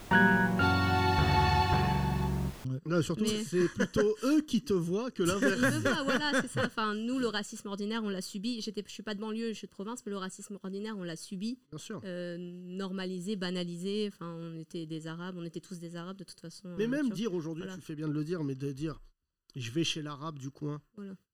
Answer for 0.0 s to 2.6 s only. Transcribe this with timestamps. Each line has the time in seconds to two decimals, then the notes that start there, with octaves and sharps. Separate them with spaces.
0.11 A#2 E3 F#3 G3 A#5 F#6 G#6
0.59 F#2 F#4 A5 F6
1.18 D2 C#3
1.71 C#2 F#3